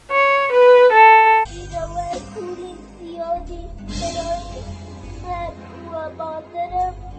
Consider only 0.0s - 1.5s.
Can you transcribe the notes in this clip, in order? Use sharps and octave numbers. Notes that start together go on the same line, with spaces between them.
C#5
B4
A4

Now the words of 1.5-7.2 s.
و باطرم